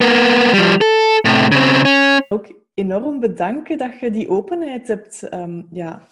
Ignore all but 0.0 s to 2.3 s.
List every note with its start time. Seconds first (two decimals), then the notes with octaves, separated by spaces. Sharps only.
0.01 A#3 B3
0.53 F3 G3
0.81 A4
1.25 A2 C3
1.52 C#3 C4
1.85 C#4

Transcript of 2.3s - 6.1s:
ook enorm bedanken dat je die openheid hebt ehm, ja,